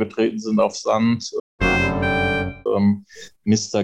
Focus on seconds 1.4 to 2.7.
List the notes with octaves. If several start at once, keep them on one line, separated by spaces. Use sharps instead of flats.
F1 F#2 D#3 A#3 F#4 C5
D3 G3
G5